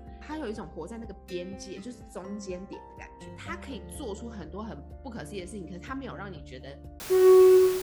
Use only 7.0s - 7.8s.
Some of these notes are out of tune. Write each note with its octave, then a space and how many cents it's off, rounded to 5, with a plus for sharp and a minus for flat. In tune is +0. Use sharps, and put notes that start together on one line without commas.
F#4 +10